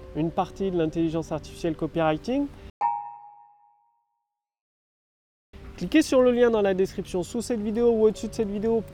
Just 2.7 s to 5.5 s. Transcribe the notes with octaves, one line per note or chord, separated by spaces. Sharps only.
G#5 A#5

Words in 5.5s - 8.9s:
Cliquez sur le lien dans la description sous cette vidéo ou au-dessus de cette vidéo